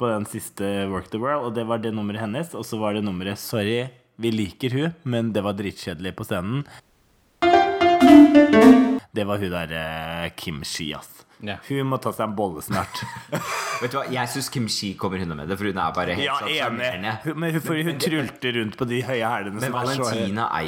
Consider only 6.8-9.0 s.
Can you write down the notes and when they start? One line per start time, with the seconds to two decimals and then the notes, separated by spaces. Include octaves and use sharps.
7.42 F4
7.53 G4
7.81 F4
8.01 C4 F4
8.07 D4 E4
8.35 D4
8.53 A3
8.62 A#3 C4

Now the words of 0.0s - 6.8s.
på den siste Work the World. Og det var det nummeret hennes, og så var det nummeret Sorry, vi liker hun, men det var dritkjedelig på scenen.